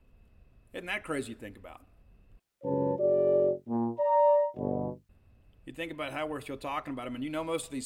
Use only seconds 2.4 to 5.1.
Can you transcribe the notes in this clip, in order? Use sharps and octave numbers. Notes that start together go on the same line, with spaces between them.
C#2 F#2 C#3 B4 C#5 A5
F#1 F#4 G#4 D5
A#2
D5 A#5
G1 B2